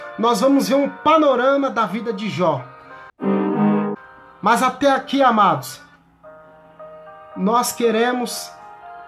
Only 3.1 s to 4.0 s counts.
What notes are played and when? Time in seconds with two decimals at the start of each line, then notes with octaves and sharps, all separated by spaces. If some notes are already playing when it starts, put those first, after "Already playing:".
3.21 D3 G3 C4 D#4
3.52 D#3 G#3 B3